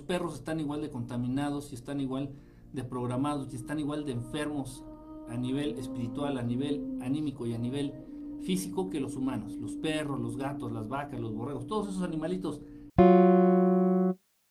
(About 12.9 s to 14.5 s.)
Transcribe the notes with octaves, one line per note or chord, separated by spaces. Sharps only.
F#3 F4